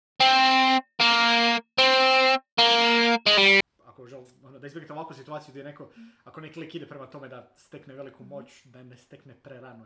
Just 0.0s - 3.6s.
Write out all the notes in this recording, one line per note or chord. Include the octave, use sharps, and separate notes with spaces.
C4
A#3
C4
A#3
G#3
G3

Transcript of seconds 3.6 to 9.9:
ako žel, ono, da izbjegnete ovakvu situaciju gdje neko, ako neki lik ide prema tome da stekne veliku moć, da ne stekne prerano.